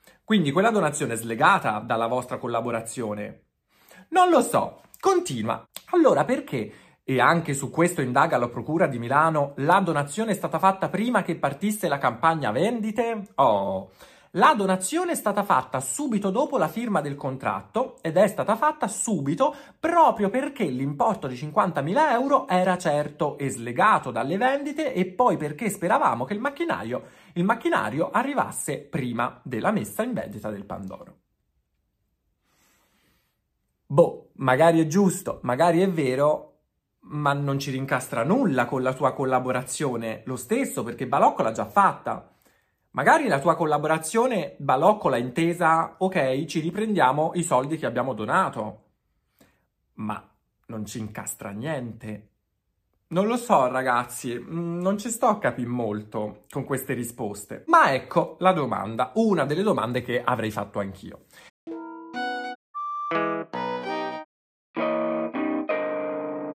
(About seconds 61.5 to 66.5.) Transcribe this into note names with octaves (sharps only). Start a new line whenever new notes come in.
E4 A#4
B3 C#4 F#5
D6
E3 G#3
B1 B4 A#5
D#4 G4 G5
E3 A#3 E4 C#5 D#5
B2 G3 C#4 D#4
C2 D3 A#4 C5 D#5